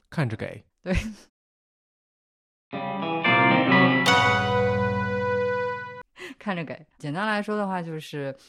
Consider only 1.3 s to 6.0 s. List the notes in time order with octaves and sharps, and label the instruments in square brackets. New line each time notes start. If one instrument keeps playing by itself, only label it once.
[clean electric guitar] C#3 G3
E3
C2 A#2 A#3 C5 D5
D#3 C4
C3 F#3 C#4 B5
[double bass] A#1 G2 [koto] C#3 F#5 [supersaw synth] B4